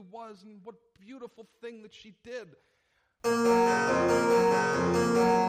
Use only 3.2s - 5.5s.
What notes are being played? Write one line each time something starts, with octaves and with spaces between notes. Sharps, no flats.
A#3
F#3
C#3
F2
A#3
F#3
C#3
F2
A#3
F#3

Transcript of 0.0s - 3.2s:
was and what beautiful thing that she did.